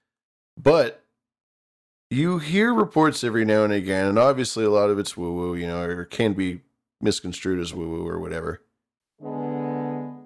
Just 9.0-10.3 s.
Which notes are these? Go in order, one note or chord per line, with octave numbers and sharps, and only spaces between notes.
D3 G#3 B3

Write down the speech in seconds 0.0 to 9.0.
But you hear reports every now and again, and obviously a lot of it's woo woo, you know, or can be misconstrued as woo woo or whatever.